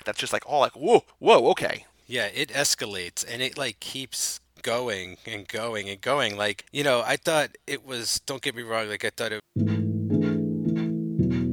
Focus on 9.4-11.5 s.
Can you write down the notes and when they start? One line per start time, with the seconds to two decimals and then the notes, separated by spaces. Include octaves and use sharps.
9.56 G#2 E3 A3
10.10 E3 A3 D4 G#4
10.65 E3 A3 E4
11.19 E2 B2 F#3 B3 E4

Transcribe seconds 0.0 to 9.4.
That's just like all like whoa whoa okay. Yeah, it escalates and it like keeps going and going and going. Like, you know, I thought it was, don't get me wrong, like, I thought it